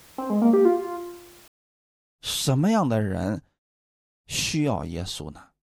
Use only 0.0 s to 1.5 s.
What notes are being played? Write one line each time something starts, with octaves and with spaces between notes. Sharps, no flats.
C4
G#3
A#3
G4
F4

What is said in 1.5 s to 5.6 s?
什么样的人需要耶稣呢？